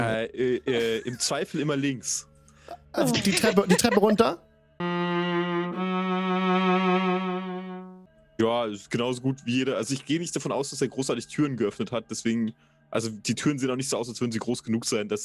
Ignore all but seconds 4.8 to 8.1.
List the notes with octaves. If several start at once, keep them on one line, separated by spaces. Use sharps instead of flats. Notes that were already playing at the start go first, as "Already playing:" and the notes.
Already playing: F3
F#3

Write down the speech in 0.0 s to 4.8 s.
Äh, äh, äh, Im Zweifel immer links. also die Treppe, die Treppe runter?